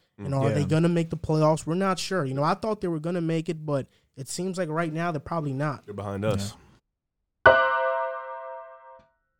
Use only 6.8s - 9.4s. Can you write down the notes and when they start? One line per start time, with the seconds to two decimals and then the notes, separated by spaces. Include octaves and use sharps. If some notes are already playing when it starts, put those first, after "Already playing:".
7.46 C5 E5 A#5 D6 F#6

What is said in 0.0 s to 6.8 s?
Mm, you know, are Yeah. they going to make the playoffs? We're not sure. You know, I thought they were going to make it, but it seems like right now they're probably not. They're behind us.